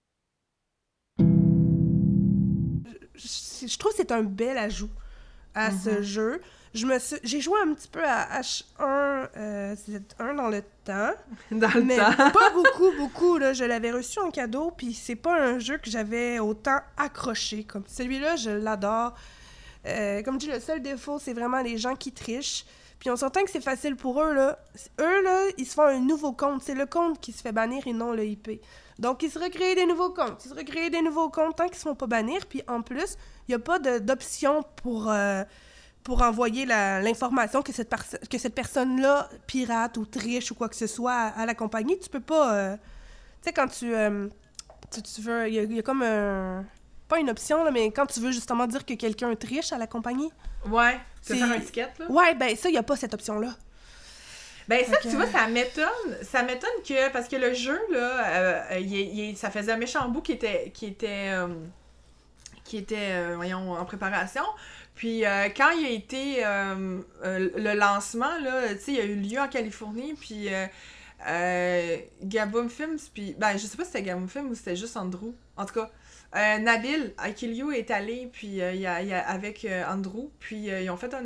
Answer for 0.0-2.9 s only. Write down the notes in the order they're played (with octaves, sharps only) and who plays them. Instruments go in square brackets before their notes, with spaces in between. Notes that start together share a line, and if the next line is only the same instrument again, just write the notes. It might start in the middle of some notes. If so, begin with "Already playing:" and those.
[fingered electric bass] D#1 C2 E3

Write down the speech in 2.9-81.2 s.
je. trouve que c'est un bel ajout à ce mm-hmm. jeu. Je me J'ai joué un petit peu à H1, euh, un dans le temps. Dans le mais pas beaucoup, beaucoup. Là. Je l'avais reçu en cadeau, puis c'est pas un jeu que j'avais autant accroché. Comme celui-là, je l'adore. Euh, comme dis, le seul défaut, c'est vraiment les gens qui trichent. Puis on s'entend que c'est facile pour eux, là. Eux, là, ils se font un nouveau compte. C'est le compte qui se fait bannir et non le IP. Donc, ils se recréent des nouveaux comptes. Ils se recréent des nouveaux comptes tant qu'ils se font pas bannir. Puis en plus, il n'y a pas d'option pour... Euh, pour envoyer l'information que cette, que cette personne-là pirate ou triche ou quoi que ce soit à, la compagnie. Tu peux pas... Euh, tu sais, quand tu, euh, tu, veux... Il y, a comme un... Pas une option, là, mais quand tu veux justement dire que quelqu'un triche à la compagnie. Ouais, c'est faire un ticket, là? Ouais, ben ça, il n'y a pas cette option-là. Ben ça, tu vois, ça m'étonne. Ça m'étonne que... Parce que le jeu, là, euh, ça faisait un méchant bout qui était... Qui était qui était, voyons, en préparation. Puis euh, quand il a été euh, euh, le lancement, là, tu sais, il a eu lieu en Californie, puis Gaboom Films, puis ben je sais pas si c'était Gaboom Films ou c'était juste Andrew. En tout cas, Nabil Akilio est allé puis il y a, avec Andrew, puis ils ont fait un